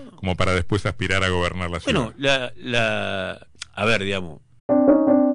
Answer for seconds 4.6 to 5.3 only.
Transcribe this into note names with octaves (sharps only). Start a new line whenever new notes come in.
C4 D4
C#4 D#4
C4 D4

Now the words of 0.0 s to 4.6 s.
como para después aspirar a gobernar la ciudad. Bueno, la, la, a ver, digamos,